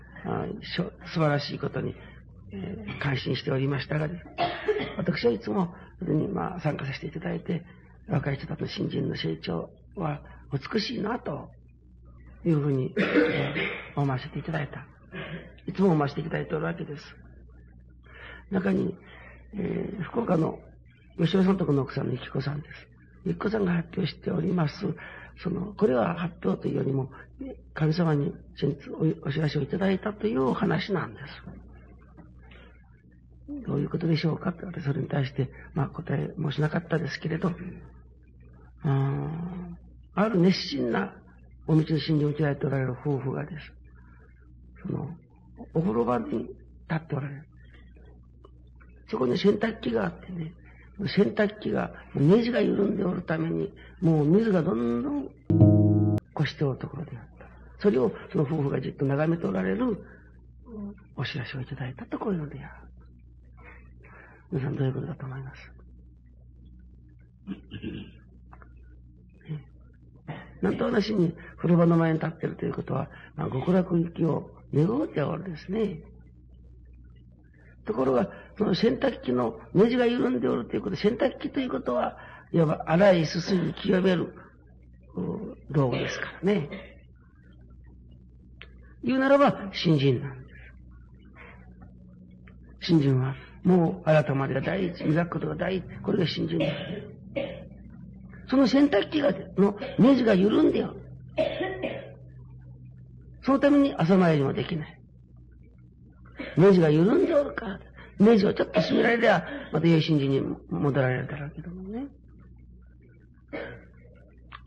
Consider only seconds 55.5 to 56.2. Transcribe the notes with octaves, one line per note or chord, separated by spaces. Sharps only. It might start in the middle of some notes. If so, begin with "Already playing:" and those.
Already playing: G#2 E3
G#2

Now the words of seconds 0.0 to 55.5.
あ素晴らしいことに、えー、感心しておりましたが、ね、私はいつも、まあ参加させていただいて、若い人たちの新人の成長は美しいな、というふうに、思わせていただいた。いつも思わせていただいておるわけです。中に、えー、福岡の吉尾さんとこの奥さんのゆきこさんです。ゆきこさんが発表しております、その、これは発表というよりも、神様に先日お知らせをいただいたというお話なんです。どういうことでしょうか？って言われて、それに対して、まあ答えもしなかったですけれど、ある熱心なお道の信心を頂いておられる夫婦がです。その、お風呂場に立っておられる。そこに洗濯機があってね、洗濯機が、ネジが緩んでおるために、もう水がどんどん